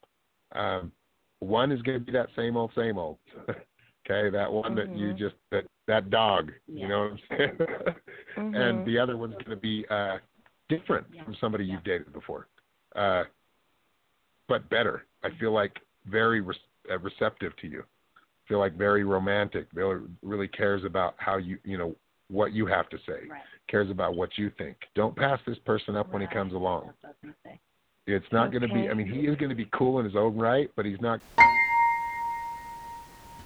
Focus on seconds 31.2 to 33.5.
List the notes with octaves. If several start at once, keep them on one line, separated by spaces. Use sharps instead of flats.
A#5 C7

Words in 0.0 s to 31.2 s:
Um, one is going to be that same old, same old. okay, that one that you Mhm. just that that dog. Yeah. You know what I'm saying? and Mhm. the other one's going to be uh, different Yeah. from somebody Yeah. you've dated before, uh, but better. I feel like very re- uh, receptive to you. Feel like very romantic. Really, really cares about how you, you know, what you have to say. Right. Cares about what you think. Don't pass this person up when he comes along. That's what I was gonna say. It's not going to be. I mean, he is going to be cool in his own right, but he's not